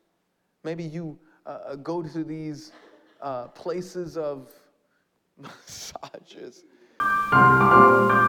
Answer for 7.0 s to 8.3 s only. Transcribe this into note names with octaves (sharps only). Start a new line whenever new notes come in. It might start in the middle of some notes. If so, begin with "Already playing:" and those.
Already playing: D6 G6
C2 C6 F6
D6
A#2 G3 C4 C6 F6
D6 G6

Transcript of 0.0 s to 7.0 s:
Maybe you uh, uh go to these uh, places of massages.